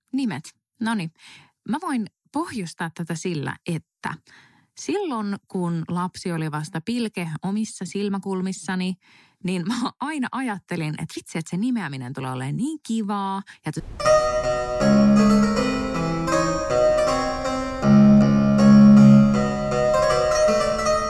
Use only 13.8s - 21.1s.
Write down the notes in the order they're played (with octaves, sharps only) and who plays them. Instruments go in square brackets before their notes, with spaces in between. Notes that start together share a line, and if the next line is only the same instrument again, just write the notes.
[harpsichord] D5
B2 D#5
B2
C#2 C#5
A3 G#4
A4
A#4
C3 B4
E3
C5
D#4 C#5
B2
D5
C4 C#5
C4
C#2
C#2
C#2 C#5
C#3
B2
B2
C5
C#5
B2 D5
E5
D#5
A3
D5
E5
D#5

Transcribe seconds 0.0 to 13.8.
Nimet. No niin. Mä voin pohjustaa tätä sillä, että silloin kun lapsi oli vasta pilke omissa silmäkulmissani, niin mä aina ajattelin, että vitsi, että se nimeäminen tulee olemaan niin kivaa ja että